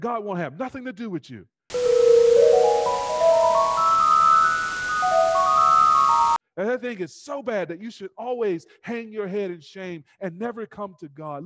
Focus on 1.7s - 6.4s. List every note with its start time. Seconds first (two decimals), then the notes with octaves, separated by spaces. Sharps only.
1.74 B4
1.86 A#4
1.96 A#4
2.07 A#4
2.18 A#4
2.30 B4
2.36 C#5
2.42 D#5
2.53 F#5
2.64 G#5
2.86 B5
3.09 D#5
3.20 E5
3.32 A#5
3.43 B5
3.55 C#6
3.77 E6
4.00 D#6
4.10 E6
4.22 E6
4.33 F#6
4.44 F#6
4.89 D#6
5.02 F#5
5.11 E5
5.35 C#6
5.46 D#6
5.57 E6
5.68 E6
5.79 D#6
5.95 C#6
6.09 A#5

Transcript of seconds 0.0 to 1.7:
God won't have nothing to do with you.